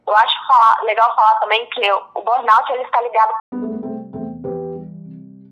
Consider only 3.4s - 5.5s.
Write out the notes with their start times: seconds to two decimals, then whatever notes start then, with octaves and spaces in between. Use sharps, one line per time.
3.52 G3 B3
3.62 A3
3.72 B3
3.83 C3 A3 C4
4.13 E2 A3 C4
4.44 E3 G4 B4
4.75 G3
5.05 C3